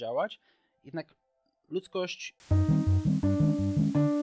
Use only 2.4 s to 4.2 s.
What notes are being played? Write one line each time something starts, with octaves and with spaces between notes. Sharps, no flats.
F#2 D#4
D#3 G3 C4
F#2
D#3 G3 C4
G2 D4
D#3 G#3 C#4
G2
D#3 G#3 C#4
D3 D4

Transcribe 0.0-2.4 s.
działać. Jednak ludzkość